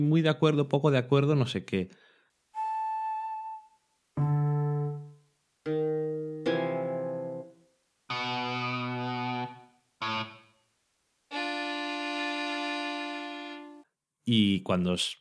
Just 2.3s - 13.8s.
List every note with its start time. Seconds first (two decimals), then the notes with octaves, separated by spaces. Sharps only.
2.55 A5
4.17 D3 A4
5.66 D#3
6.46 C3 E3 F3 G#5
8.10 B2
10.02 A2
11.32 D4 F4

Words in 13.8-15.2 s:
Y cuando